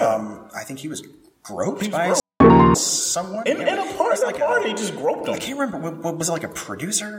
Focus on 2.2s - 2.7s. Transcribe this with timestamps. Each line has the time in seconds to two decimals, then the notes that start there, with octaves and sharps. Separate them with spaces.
2.40 D#2 C#3 F3 A#3 C#6
2.50 A#5
2.59 C6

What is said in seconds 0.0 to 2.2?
Um, I think he was groped He by groped.